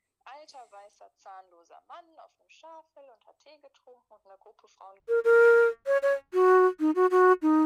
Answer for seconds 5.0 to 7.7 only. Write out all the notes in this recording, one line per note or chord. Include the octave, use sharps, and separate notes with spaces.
A#4
A#4
C#5
C#5
F#4
D#4
F#4
F#4
D#4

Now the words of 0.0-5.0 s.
alter, weißer, zahnloser Mann auf einem Schafell und hat Tee getrunken und einer Gruppe Frauen